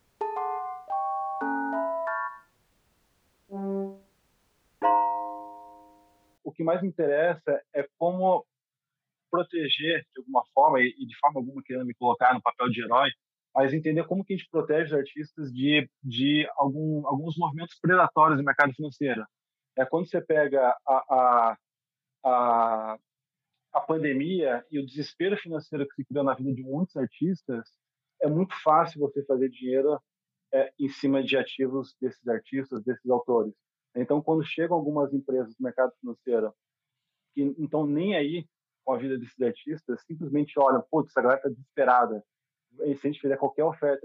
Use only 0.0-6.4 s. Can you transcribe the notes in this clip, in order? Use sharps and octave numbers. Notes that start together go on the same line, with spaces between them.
G#4 A4 A5
F#5 C6 D6
D#5 G5 C#6
A#3 C#4 A4 G#5 A#5 F#6
E5 B5
A5 B5 C#6 F6 G6 A6
G3
D#4 G#4 C5 F5 A#5 C6